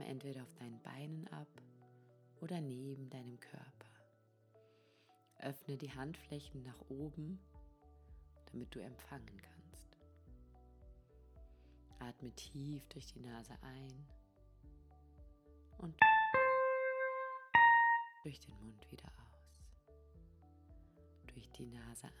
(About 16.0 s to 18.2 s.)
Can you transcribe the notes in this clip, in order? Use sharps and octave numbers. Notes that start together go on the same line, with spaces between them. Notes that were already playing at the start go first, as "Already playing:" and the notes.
A5
C5
A#5